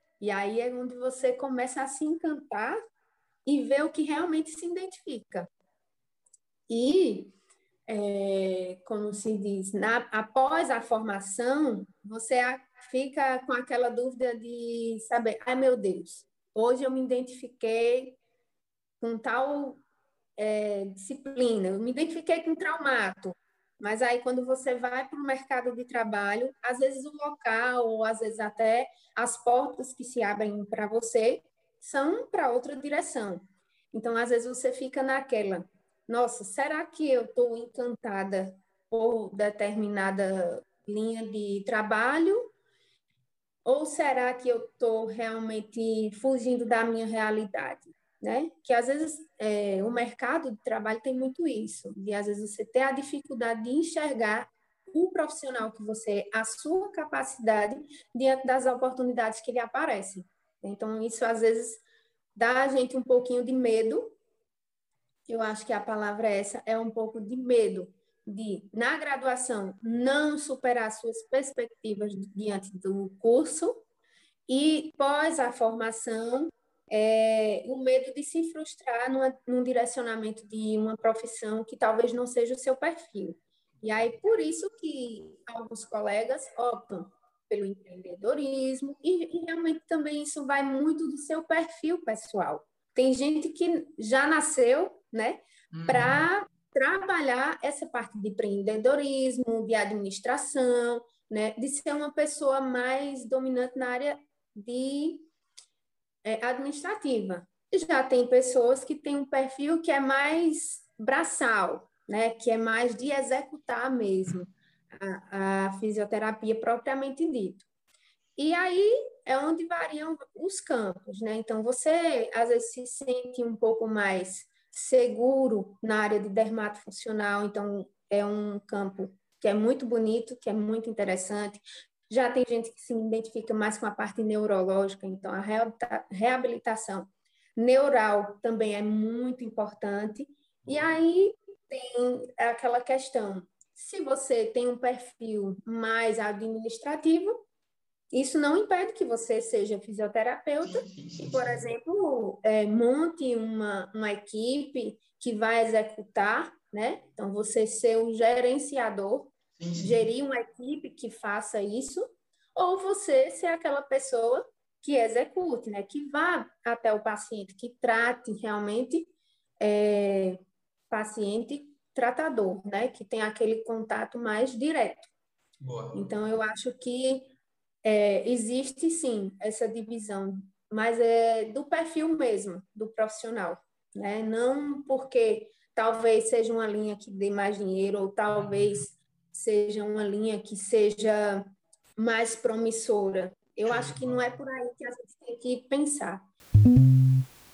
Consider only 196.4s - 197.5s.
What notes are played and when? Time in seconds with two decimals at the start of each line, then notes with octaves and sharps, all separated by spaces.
196.54 G#2
196.65 B3
196.76 C3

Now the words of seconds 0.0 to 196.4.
e aí é onde você começa a se encantar e ver o que realmente se identifica. E, é, como se diz, na, após a formação, você fica com aquela dúvida de saber, ai meu Deus, hoje eu me identifiquei com tal é, disciplina, eu me identifiquei com traumato, mas aí quando você vai para o mercado de trabalho, às vezes o local, ou às vezes até as portas que se abrem para você são para outra direção. Então, às vezes você fica naquela, nossa, será que eu estou encantada por determinada linha de trabalho? Ou será que eu estou realmente fugindo da minha realidade? Né? Que às vezes é, o mercado de trabalho tem muito isso, de às vezes você ter a dificuldade de enxergar o profissional que você é, a sua capacidade diante das oportunidades que lhe aparecem. Então, isso às vezes dá a gente um pouquinho de medo eu acho que a palavra é essa, é um pouco de medo de, na graduação, não superar suas perspectivas diante do curso e, pós a formação, é, o medo de se frustrar numa, num direcionamento de uma profissão que talvez não seja o seu perfil. E aí, por isso que alguns colegas optam pelo empreendedorismo e, e realmente também isso vai muito do seu perfil pessoal. Tem gente que já nasceu né? Uhum. Para trabalhar essa parte de empreendedorismo, de administração, né? De ser uma pessoa mais dominante na área de é, administrativa. Já tem pessoas que têm um perfil que é mais braçal, né? Que é mais de executar mesmo a, a fisioterapia propriamente dito. E aí é onde variam os campos, né? Então, você às vezes se sente um pouco mais seguro na área de dermatofuncional, então é um campo que é muito bonito, que é muito interessante. Já tem gente que se identifica mais com a parte neurológica, então a reabilitação neural também é muito importante. E aí tem aquela questão: se você tem um perfil mais administrativo, isso não impede que você seja fisioterapeuta e, por exemplo, é, monte uma, uma equipe que vai executar, né? Então, você ser um gerenciador, gerir uma equipe que faça isso, ou você ser aquela pessoa que execute, né? Que vá até o paciente, que trate realmente é, paciente tratador, né? Que tem aquele contato mais direto. Boa. Então, eu acho que é, existe sim essa divisão, mas é do perfil mesmo do profissional, né? Não porque talvez seja uma linha que dê mais dinheiro ou talvez seja uma linha que seja mais promissora. Eu acho que não é por aí que a gente tem que pensar.